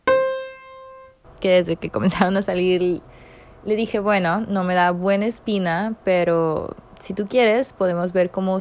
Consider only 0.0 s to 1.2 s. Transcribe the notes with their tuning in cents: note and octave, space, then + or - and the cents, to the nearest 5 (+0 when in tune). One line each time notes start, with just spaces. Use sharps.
C5 +10